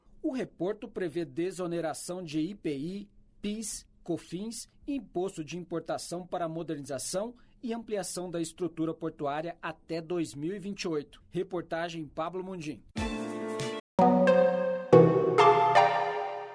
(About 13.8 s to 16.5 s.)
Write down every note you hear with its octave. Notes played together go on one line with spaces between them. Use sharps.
F#3 B3
C5
C3 D#3 E3 F#4
G#4 F5 A5 C6 D6
D5 F5 G5 A#5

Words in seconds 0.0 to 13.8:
O reporto prevê desoneração de IPI, PIS COFINS e Imposto de Importação para Modernização e Ampliação da Estrutura Portuária até 2028. Reportagem Pablo Mundim.